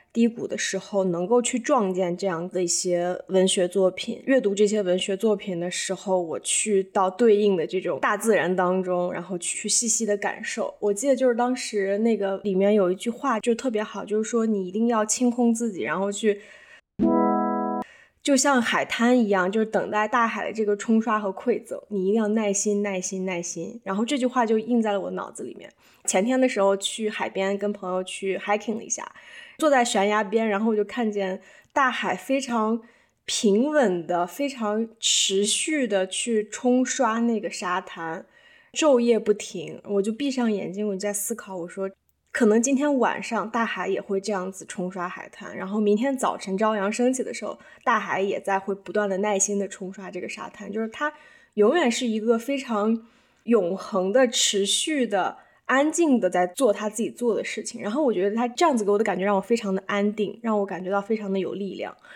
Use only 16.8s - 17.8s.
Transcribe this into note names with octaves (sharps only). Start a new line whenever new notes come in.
G#3 B3 E4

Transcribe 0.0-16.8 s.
低谷的时候，能够去撞见这样的一些文学作品，阅读这些文学作品的时候，我去到对应的这种大自然当中，然后去细细的感受。我记得就是当时那个里面有一句话就特别好，就是说你一定要清空自己，然后去